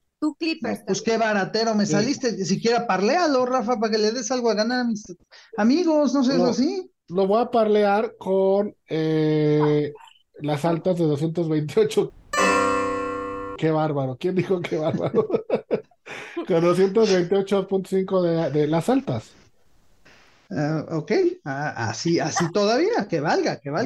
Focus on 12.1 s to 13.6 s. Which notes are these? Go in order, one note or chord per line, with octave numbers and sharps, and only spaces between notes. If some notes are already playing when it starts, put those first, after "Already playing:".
D5
G2 G3 C4 C5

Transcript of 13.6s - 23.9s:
Qué bárbaro. ¿Quién dijo qué bárbaro? con 228.5 de, de las altas. Uh, ok, ah, así, así todavía, que valga, que valga.